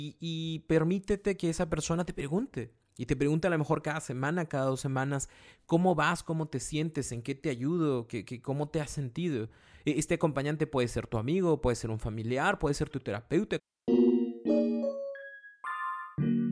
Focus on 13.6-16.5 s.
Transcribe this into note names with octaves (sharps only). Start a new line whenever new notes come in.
A#3 B3 F4 F#4 A#4
A#3 D#4 G#4 D5
C#5
G#6
C6 D6 D#6 F6 A6
D3 F#3 A#3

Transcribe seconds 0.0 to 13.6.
y, permítete que esa persona te pregunte. Y te pregunte a lo mejor cada semana, cada dos semanas, cómo vas, cómo te sientes, en qué te ayudo, qué, cómo te has sentido. E, este acompañante puede ser tu amigo, puede ser un familiar, puede ser tu terapeuta.